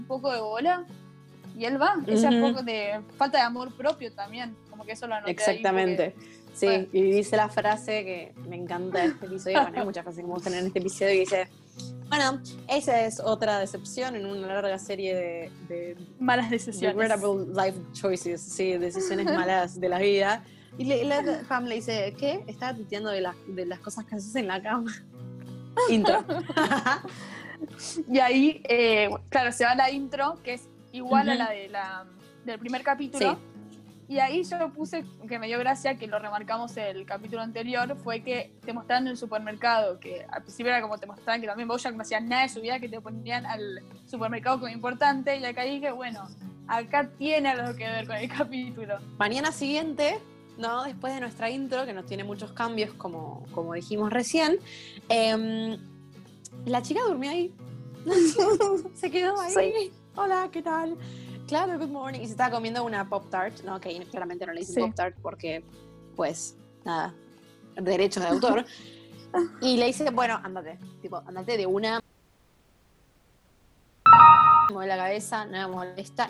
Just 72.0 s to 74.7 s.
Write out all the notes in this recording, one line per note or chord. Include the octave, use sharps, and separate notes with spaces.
E6
A#5
D#6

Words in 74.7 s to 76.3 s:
mueve la cabeza, no me molesta.